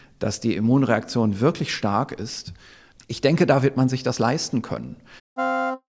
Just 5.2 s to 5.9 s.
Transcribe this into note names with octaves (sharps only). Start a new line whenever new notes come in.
C4 F5